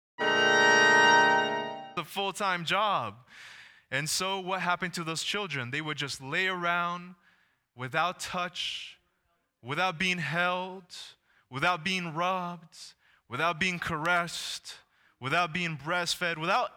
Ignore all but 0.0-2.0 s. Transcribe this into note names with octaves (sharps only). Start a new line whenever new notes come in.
A#2 D3 G#3 A3 G5 A#5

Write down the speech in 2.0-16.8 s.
a full time job. And so what happened to those children? They would just lay around without touch, without being held, without being rubbed without being caressed, without being breastfed, without